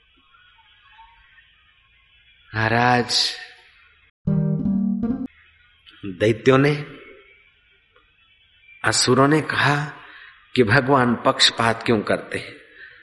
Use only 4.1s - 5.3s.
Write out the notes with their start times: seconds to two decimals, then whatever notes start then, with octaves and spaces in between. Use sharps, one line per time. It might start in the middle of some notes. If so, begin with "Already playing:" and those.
4.27 D#3 G3
4.59 C4
4.65 G3 A#3
5.03 A#3
5.10 C4